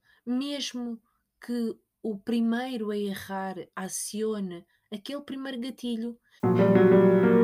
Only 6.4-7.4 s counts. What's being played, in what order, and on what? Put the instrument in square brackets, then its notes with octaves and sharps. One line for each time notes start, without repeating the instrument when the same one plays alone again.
[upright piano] A#2 F3 F#3
G3
F#3
G3
A#3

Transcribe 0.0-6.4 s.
mesmo que o primeiro a errar acione aquele primeiro gatilho,